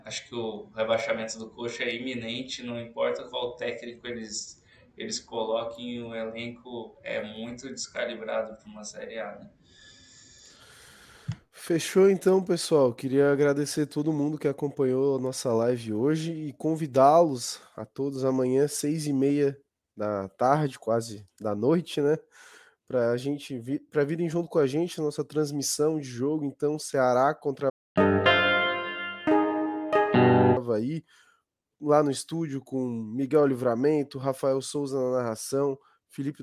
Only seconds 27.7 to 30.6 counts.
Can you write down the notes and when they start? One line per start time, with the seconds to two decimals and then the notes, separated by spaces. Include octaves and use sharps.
27.97 G2 A4 D#5
28.26 F4 C5 E5 F5
29.27 D#4 G#4
29.93 G#4 D#5
30.14 G2 B2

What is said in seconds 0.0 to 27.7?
acho que o rebaixamento do Coxa é iminente, não importa qual técnico eles, eles coloquem, o elenco é muito descalibrado para uma Série A. Né? Fechou então, pessoal. Queria agradecer todo mundo que acompanhou a nossa live hoje e convidá-los a todos amanhã, seis e meia da tarde, quase da noite, né? Para a gente vir, para virem junto com a gente na nossa transmissão de jogo, então Ceará contra